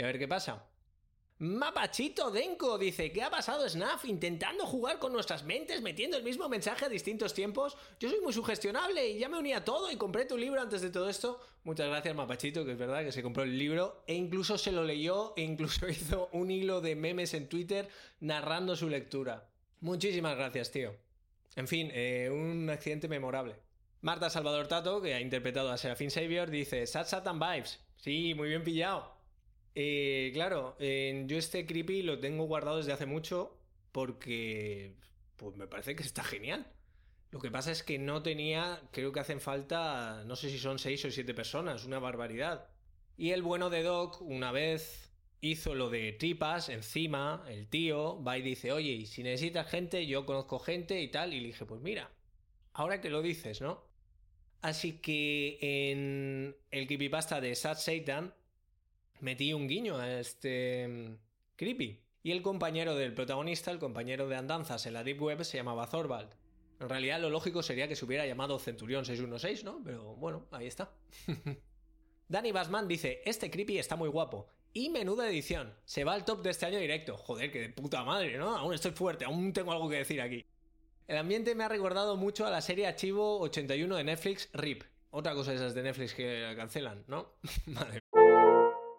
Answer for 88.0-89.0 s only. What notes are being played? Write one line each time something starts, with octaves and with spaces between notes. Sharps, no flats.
A#2 F3 A#3 A4
A#4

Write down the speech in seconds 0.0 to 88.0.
a ver qué pasa. Mapachito Denko dice, ¿qué ha pasado Snaf intentando jugar con nuestras mentes, metiendo el mismo mensaje a distintos tiempos? Yo soy muy sugestionable y ya me uní a todo y compré tu libro antes de todo esto. Muchas gracias Mapachito, que es verdad que se compró el libro e incluso se lo leyó e incluso hizo un hilo de memes en Twitter narrando su lectura. Muchísimas gracias, tío. En fin, eh, un accidente memorable. Marta Salvador Tato, que ha interpretado a Serafín Savior, dice Sat Satan Vibes. Sí, muy bien pillado. Eh, claro, yo este creepy lo tengo guardado desde hace mucho porque pues me parece que está genial. Lo que pasa es que no tenía, creo que hacen falta, no sé si son seis o siete personas, una barbaridad. Y el bueno de Doc, una vez hizo lo de tripas encima, el tío va y dice, oye, y si necesitas gente, yo conozco gente y tal, y le dije, pues mira, ahora que lo dices, ¿no? Así que en el creepypasta de Sad Satan metí un guiño a este mm, creepy. Y el compañero del protagonista, el compañero de andanzas en la Deep Web, se llamaba Thorvald. En realidad lo lógico sería que se hubiera llamado Centurión 616, ¿no? Pero bueno, ahí está. Danny Basman dice, este creepy está muy guapo. Y menuda edición. Se va al top de este año directo. Joder, que de puta madre, ¿no? Aún estoy fuerte, aún tengo algo que decir aquí. El ambiente me ha recordado mucho a la serie Archivo 81 de Netflix, RIP. Otra cosa de esas de Netflix que la cancelan, ¿no? Madre